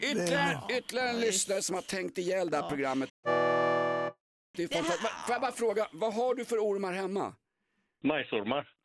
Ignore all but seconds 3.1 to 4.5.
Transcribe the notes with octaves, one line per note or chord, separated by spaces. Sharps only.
B2 E3 D5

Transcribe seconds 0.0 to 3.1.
Ytterligare, ytterligare en lyssnare som har tänkt ihjäl det här programmet.